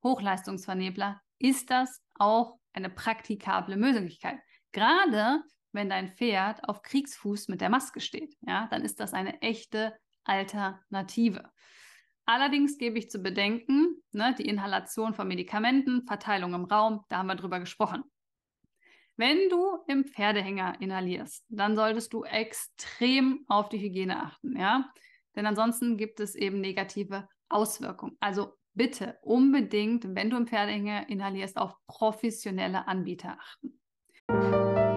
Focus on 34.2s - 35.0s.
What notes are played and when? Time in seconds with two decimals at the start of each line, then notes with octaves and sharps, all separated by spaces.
34.29 A2 G3 A#4
34.52 D5
34.76 E5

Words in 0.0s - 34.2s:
Hochleistungsvernebler ist das auch eine praktikable Möglichkeit. Gerade wenn dein Pferd auf Kriegsfuß mit der Maske steht, ja, dann ist das eine echte Alternative. Allerdings gebe ich zu bedenken, ne, die Inhalation von Medikamenten, Verteilung im Raum, da haben wir drüber gesprochen. Wenn du im Pferdehänger inhalierst, dann solltest du extrem auf die Hygiene achten, ja? Denn ansonsten gibt es eben negative Auswirkungen. Also bitte unbedingt, wenn du im Pferdehänger inhalierst, auf professionelle Anbieter achten.